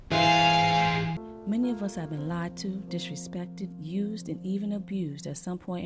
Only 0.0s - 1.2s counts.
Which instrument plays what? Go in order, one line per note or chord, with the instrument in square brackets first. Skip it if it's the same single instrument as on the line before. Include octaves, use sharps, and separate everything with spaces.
[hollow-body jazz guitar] E3 [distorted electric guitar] G#4 C5 [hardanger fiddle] F5 [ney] G#5